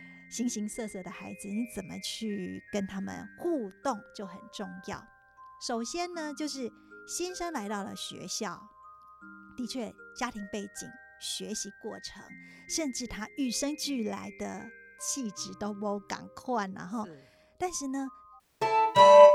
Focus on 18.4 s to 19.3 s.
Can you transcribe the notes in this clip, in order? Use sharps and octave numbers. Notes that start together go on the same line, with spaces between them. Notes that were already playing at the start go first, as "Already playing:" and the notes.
E4 A4
G3 A3 B5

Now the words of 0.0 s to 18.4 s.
形形色色的孩子，你怎么去跟他们互动就很重要。首先呢，就是新生来到了学校，的确家庭背景、学习过程，甚至他与生俱来的气质都不赶快，然后，但是呢。